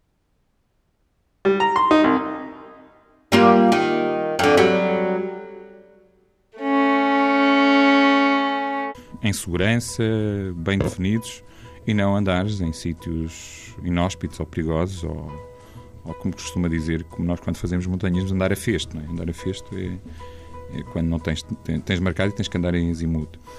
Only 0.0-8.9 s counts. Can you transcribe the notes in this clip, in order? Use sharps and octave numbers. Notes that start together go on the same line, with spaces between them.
G3
A#5
C6
D#4
C2
G3 A#3 F4
D#3
F2 D3
F#3 G3
A3 C#4